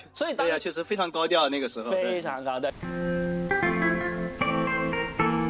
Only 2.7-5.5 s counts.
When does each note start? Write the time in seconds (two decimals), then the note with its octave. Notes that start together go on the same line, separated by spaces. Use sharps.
2.83 F3 C4
3.51 G4
3.63 F3 A3 C4 F4
3.82 E4
4.01 F4
4.41 E3 A3 C4 D5
4.67 C5
4.93 A#4
5.19 E3 A#3 A4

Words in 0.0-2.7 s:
所以对呀，确实非常高调那个时候，非常高调。